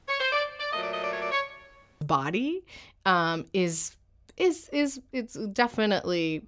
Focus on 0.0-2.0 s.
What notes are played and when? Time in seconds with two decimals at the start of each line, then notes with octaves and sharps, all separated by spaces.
0.09 C#5
0.20 C5
0.33 D5
0.60 D5
0.73 A#2 F#3 A3 D#5
0.83 D5
0.92 D#5
1.03 D5
1.13 C#5
1.23 D5
1.31 C#5